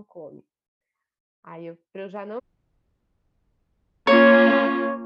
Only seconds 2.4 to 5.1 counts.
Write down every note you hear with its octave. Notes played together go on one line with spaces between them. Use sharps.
A#3 C#4 F4 C#5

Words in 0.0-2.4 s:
come. Aí para eu já não